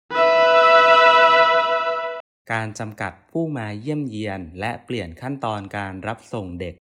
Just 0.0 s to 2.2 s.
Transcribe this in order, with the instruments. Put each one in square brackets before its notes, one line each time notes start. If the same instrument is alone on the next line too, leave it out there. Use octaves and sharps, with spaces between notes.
[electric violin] B4 E5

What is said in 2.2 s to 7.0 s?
การจำกัดผู้มาเยี่ยมเยียน และเปลี่ยนขั้นตอนการรับส่งเด็ก